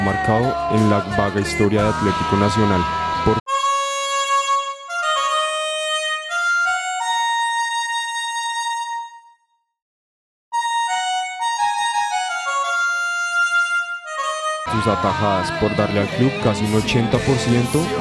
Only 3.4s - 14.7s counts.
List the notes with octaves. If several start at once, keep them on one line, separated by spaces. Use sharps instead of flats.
C#5
F5
D#5
C#5
D#5
F5
F#5
A#5
A#5
F#5
A#5
G#5
A#5
G#5
F#5
F5
C#5
F5
D#5
C#5
D#5
D#5